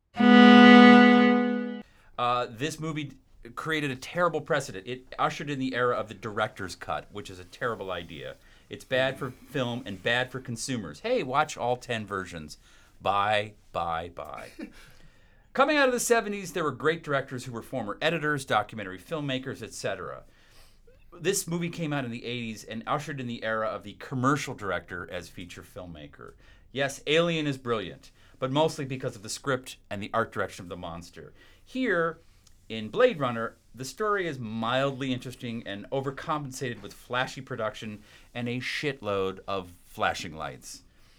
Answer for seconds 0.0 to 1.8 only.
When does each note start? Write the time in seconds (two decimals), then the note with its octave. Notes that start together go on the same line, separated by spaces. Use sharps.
0.19 G#3 B3